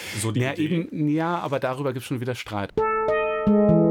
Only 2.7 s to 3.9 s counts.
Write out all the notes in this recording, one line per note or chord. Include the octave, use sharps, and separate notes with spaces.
A4
D#5
G#3
E3